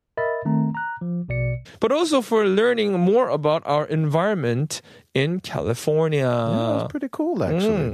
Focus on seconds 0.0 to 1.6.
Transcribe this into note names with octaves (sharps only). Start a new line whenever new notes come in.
A#4 D#5 E5 B5 A6
D#3 A3 C4 A#5
A#5 F#6
F3
A#1 B2 D5 C#7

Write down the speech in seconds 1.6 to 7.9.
but also for learning more about our environment in California. that's pretty cool, actually.